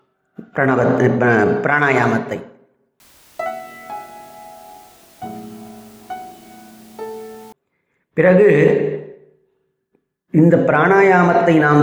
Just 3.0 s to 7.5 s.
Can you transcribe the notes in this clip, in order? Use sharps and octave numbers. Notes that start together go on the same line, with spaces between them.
E5
F#5
G#5
B1 A2 G#3 F#5
F#5
A4